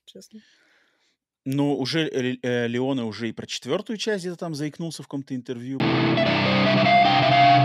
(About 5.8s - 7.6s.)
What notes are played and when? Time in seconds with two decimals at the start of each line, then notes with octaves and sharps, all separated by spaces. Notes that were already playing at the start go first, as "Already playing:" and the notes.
Already playing: C3 E3 A3 D4
6.17 E5
6.26 C3 G3 D4 D5
6.46 C5
6.66 E5
6.77 E5
6.85 F5
7.05 C3 G3 D4 G5
7.22 E5
7.32 F5